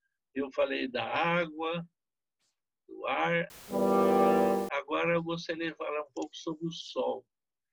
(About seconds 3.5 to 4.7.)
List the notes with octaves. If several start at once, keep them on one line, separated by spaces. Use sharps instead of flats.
E2 A#2 G3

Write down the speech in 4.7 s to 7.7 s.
agora eu gostaria de falar um pouco sobre o sol.